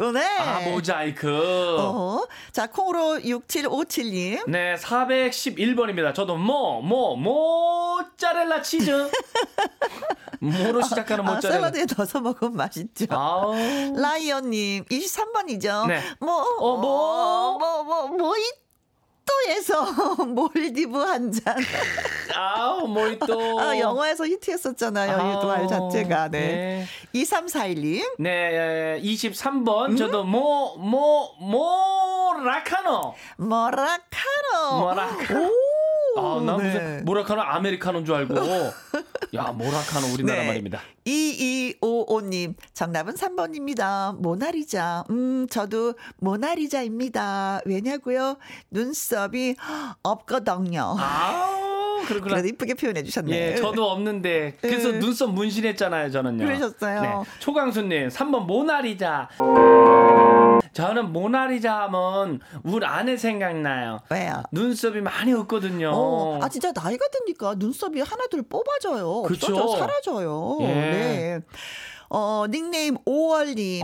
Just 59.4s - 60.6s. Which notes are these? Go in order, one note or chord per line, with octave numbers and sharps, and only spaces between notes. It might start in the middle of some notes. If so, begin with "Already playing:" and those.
Already playing: C3 A#4
A#2 C5
C#5
G#3
A#4
C5